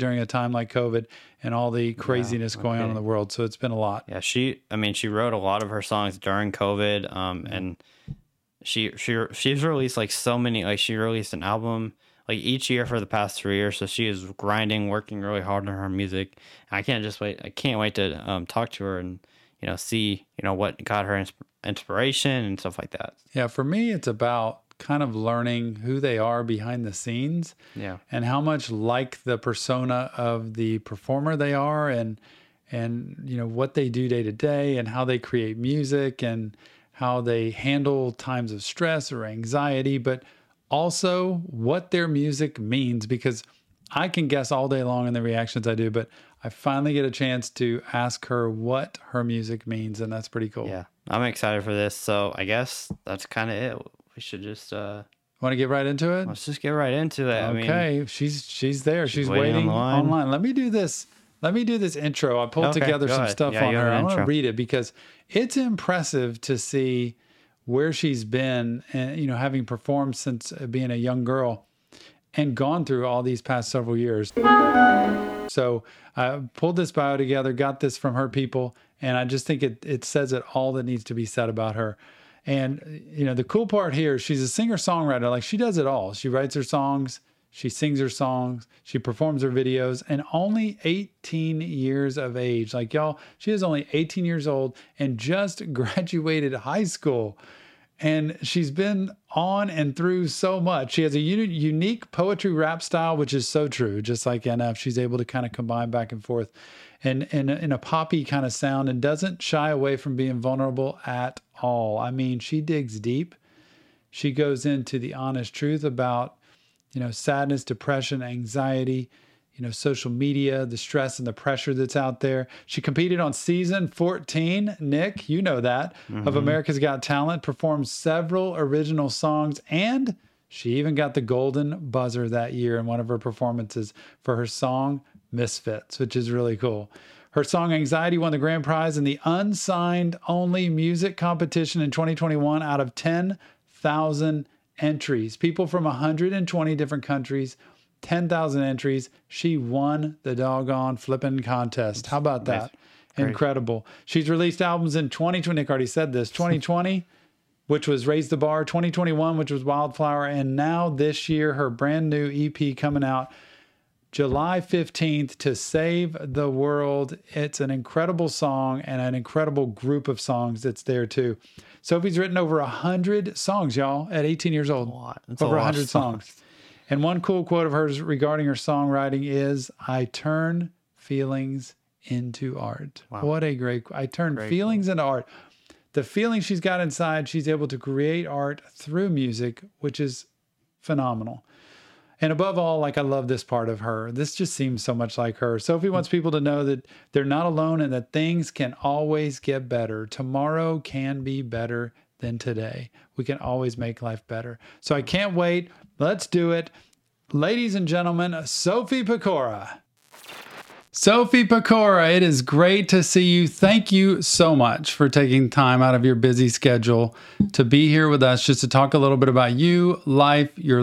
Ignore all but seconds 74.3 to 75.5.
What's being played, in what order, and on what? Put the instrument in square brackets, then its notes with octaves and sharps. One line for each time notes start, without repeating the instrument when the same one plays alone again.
[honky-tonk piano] A#3
[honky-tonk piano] B3 [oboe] G#4
[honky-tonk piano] D4
[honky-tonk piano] B3 [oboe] F#5
[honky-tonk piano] G#3
G#3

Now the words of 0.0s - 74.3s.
during a time like COVID and all the craziness going on in the world. So it's been a lot. Yeah, she. I mean, she wrote a lot of her songs during COVID, um, and she she she's released like so many. Like she released an album like each year for the past three years. So she is grinding, working really hard on her music. And I can't just wait. I can't wait to um, talk to her and you know see you know what got her insp- inspiration and stuff like that. Yeah, for me, it's about kind of learning who they are behind the scenes Yeah, and how much like the persona of the performer they are and and you know what they do day to day and how they create music and how they handle times of stress or anxiety but also what their music means because I can guess all day long in the reactions I do but I finally get a chance to ask her what her music means and that's pretty cool. yeah. I'm excited for this. So I guess that's kind of it. We should just uh Want to get right into it? let's just get right into it. I mean, Okay, she's she's there. She's, waiting waiting, on the line. online. Let me do this. Let me do this intro. I pulled Okay, together some ahead. stuff Yeah, on her. I want to read it because it's impressive to see where she's been and you know having performed since eh, being a young girl and gone through all these past several years.